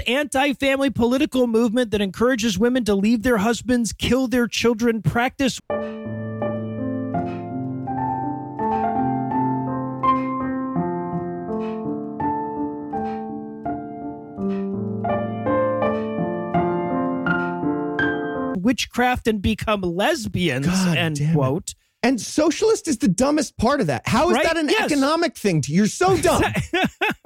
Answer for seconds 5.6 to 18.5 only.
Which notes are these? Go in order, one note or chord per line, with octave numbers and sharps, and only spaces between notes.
A3 D5
A2
A2 D5
C4
F3 F5
C3
C3 G5
A5
G5
D4
A3 A5
G5
F5
C3 G5
C3 A5
C4
C4 C6
C4
F3
F3
A3
D3
D3 A5
D4
A3 G5
D3
D3 F5
D4
G3
A2
F5
A2 D5
D4 C5
A3 D5
F3
F3 F5
C4
F3 F6
D3
D3 G6
C4